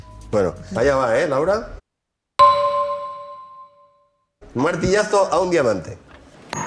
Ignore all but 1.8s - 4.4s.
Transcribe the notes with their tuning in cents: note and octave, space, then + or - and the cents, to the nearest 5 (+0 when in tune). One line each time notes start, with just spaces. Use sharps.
D5 -35 C6 +0